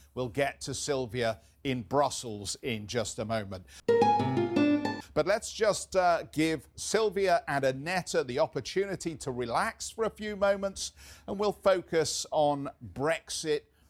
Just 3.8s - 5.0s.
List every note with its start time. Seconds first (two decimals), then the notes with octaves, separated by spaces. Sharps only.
3.88 A#4
4.01 G#5
4.19 C3
4.37 F4
4.56 D4
4.85 A5